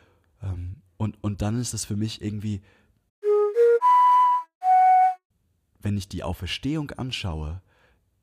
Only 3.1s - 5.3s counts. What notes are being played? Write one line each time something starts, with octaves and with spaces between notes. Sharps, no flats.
G#4
A#4
B5
F#5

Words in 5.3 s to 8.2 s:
wenn ich die Auferstehung anschaue,